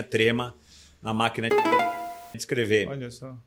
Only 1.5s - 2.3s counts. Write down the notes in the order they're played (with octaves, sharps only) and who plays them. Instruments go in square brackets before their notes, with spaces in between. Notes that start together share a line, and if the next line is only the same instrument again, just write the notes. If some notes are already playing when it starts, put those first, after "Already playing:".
[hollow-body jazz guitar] G#4
A5
E4
B4
F5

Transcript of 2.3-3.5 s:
de escrever. Olha só.